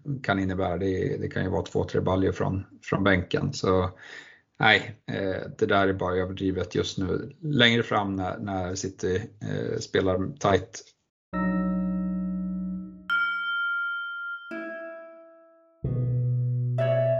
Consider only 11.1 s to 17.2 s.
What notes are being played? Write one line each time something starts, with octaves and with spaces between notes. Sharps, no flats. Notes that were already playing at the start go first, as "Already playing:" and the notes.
A#1 F#3 D4 D#4 E6 A#6
F6
E4
B2
C#5 D5 E5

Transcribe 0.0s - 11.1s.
kan innebära. Det, det kan ju vara två, tre baljor från, från bänken. Så nej, eh, det där är bara överdrivet just nu. Längre fram när, när City eh, spelar tight